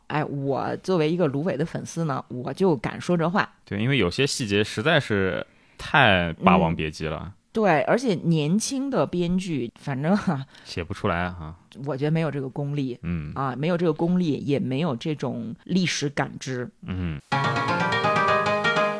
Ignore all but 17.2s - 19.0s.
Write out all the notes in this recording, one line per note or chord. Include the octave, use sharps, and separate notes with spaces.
C#3 C#4
A#2 A#3
C#3 C#4
F3 F4
G3 G4
A#3 A#4
G#3 G#4
G3 G4
G#3 G#4
G#3 G#4
A#3 A#4
G#3 G#4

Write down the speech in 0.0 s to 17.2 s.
哎，我作为一个芦苇的粉丝呢，我就敢说这话。对，因为有些细节实在是太《霸王别姬》了。对，而且年轻的编剧，反正哈写不出来哈。我觉得没有这个功力，嗯啊，没有这个功力，也没有这种历史感知，嗯。